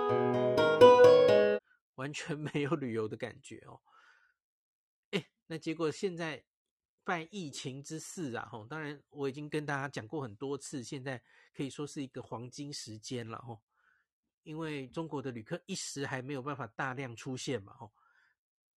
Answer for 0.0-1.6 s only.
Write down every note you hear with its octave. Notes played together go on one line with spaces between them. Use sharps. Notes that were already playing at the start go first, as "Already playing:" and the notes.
Already playing: B3 G#4
B2
G#3
D#3 A#4
B3 B4
D#3 C#5
G#3